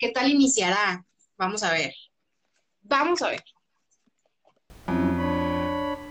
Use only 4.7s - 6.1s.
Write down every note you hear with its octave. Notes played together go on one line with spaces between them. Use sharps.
F2 F#3 C#4 E4
D4 C#5 B5